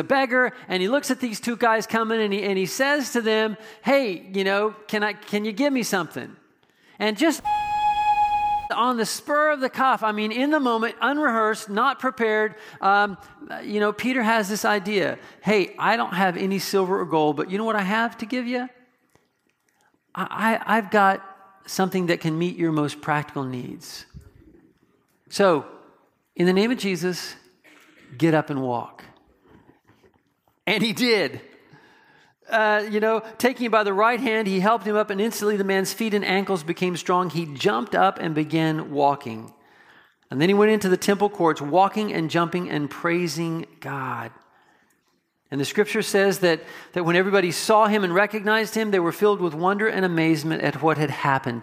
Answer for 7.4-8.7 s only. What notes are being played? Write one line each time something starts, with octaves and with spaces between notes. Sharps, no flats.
G#5